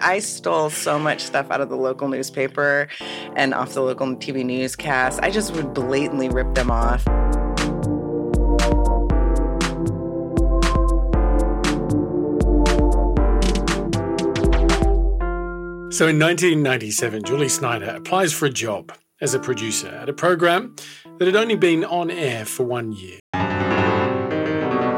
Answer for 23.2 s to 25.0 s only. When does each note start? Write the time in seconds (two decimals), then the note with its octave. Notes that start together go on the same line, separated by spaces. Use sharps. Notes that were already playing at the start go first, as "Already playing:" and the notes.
23.34 F#2
23.40 G2 G3 C4 F#4
23.50 G2
23.60 F#2
23.70 A2
23.78 G2
23.86 A2
24.01 C3
24.31 D#3
24.46 D#3
24.61 C3 G3 B3 F#4 A4
24.71 B2
24.81 B2